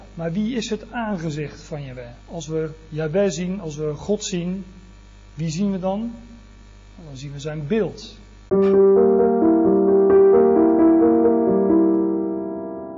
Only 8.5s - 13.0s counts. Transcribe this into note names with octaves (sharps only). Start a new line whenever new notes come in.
G3
G4
A#3
A#3
E4
G3
G4
G4
A#3
E4
E4
A#3
A#3
G3
E4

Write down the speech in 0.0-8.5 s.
Maar wie is het aangezicht van Jahweh? Als we Jahweh zien, als we God zien, wie zien we dan? Dan zien we zijn beeld.